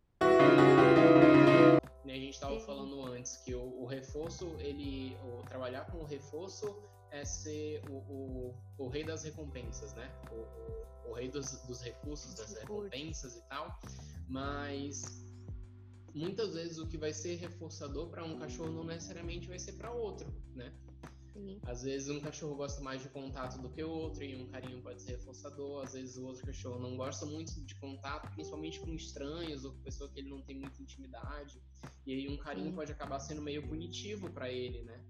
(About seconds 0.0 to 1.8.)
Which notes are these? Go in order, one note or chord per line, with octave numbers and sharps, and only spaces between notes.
E3 E4 F#4
C#3 D#4 F4
C#3 F#4 G#4
E3 F4 G4
E3 D#4 F4
C#3
D#4 F4
C#3
D#4 F4
E3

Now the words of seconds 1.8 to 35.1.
Né, a gente estava falando antes que o, o, reforço, ele, o trabalhar com o reforço é ser o, o, o rei das recompensas, né? O, o, rei dos, dos recursos, das recompensas e tal. Mas muitas vezes o que vai ser reforçador para um cachorro não necessariamente vai ser para outro, né? Sim. Às vezes um cachorro gosta mais de contato do que o outro e um carinho pode ser reforçador. Às vezes o outro cachorro não gosta muito de contato, principalmente com estranhos ou com pessoa que ele não tem muita intimidade. E aí um carinho Sim. pode acabar sendo meio punitivo para ele, né?